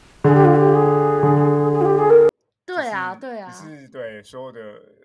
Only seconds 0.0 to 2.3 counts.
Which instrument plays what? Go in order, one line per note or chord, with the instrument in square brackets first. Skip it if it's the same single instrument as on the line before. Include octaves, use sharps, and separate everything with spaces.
[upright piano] D3 [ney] G#4
[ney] G4
F4
G4
G#4
[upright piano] D3
[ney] G#4
F4
G4
G#4
A#4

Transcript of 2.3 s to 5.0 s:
对啊，对啊，是对所有的。